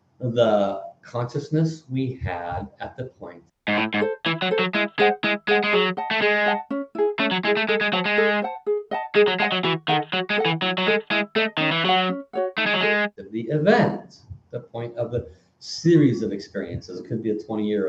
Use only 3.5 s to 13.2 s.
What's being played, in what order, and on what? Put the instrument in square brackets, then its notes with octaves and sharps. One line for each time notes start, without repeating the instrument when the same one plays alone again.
[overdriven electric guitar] G#2
[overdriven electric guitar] A2 [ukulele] E4
[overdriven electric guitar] G#2
[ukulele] A4 C5
[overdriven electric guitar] E3 [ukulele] E4
[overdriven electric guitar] F#3
[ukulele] A4 C5
[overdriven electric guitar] F#3
[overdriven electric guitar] G#3 [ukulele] E4
[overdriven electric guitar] G#3 [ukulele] G#4 C5 F#5
[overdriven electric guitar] G#3 [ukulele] E4
[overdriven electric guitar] G#3 [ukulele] G#4 C5 F#5
[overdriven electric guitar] G#3
[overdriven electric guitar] F#3 [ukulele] G#4
[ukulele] D#5 F#5 A5
[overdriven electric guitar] A3
[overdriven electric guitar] G#3 [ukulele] G#4
[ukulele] D#5 F#5 A5
C#4
E4 G#4
[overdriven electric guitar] A3 [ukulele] C#4
[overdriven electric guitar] F#3
[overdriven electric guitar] G#3 [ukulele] E4 G#4
[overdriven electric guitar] A3
[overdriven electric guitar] G#3 [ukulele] A4
[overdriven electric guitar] G#3
[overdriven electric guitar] F#3 [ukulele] C5 F#5 A5
[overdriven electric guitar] G#3
[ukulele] A4
C5 F#5 A5
G#4
D#5 F#5 A5
[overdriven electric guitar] G#3 [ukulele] G#4
[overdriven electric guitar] F#3
[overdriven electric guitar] G#3 [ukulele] D#5 F#5 A5
[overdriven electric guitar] F#3
[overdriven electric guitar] E3 [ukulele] F#4
[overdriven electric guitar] D#3 [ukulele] A4 D#5 F#5
[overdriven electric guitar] F#3 [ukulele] F#4
[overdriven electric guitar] G#3
[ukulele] A4 D#5 F#5
[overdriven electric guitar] E3
[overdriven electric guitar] F#3 [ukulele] E4
[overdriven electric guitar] F#3
[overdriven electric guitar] G#3 [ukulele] A4 D#5
[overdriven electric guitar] G#3 [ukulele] E4
[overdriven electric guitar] A3 [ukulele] A4 D#5
[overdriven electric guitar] D#3 [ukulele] C#4
[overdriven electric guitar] E3
[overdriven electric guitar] F#3 [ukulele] F#4 C#5 F#5
[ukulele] C#4
F#4 C#5 F#5
[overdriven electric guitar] A3 [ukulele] D#4
[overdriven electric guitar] G#3
F#3
[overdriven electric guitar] G#3 [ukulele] F#4 A4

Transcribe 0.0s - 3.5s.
the consciousness we had at the point